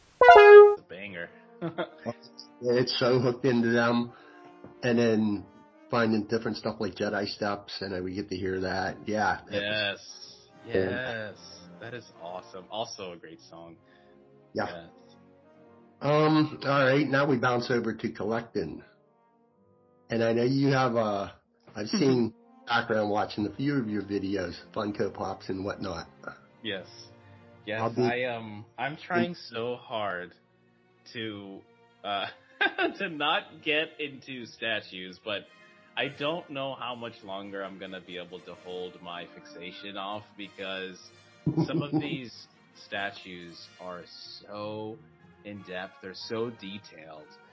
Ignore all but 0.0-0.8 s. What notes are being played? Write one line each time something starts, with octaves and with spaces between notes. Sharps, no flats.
B4
F5
G#4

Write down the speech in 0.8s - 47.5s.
a banger. it's so hooked into them, and then finding different stuff like Jedi Steps, and we get to hear that. Yeah. Yes. Yes. That is awesome. Also a great song. Yeah. Yes. Um, alright, now we bounce over to collecting. And I know you have, uh, I've seen background watching a few of your videos, Funko Pops and whatnot. Yes. Yes, be, I, um, I'm trying so hard to, uh, to not get into statues, but I don't know how much longer I'm gonna be able to hold my fixation off because some of these statues are so in depth. They're so detailed.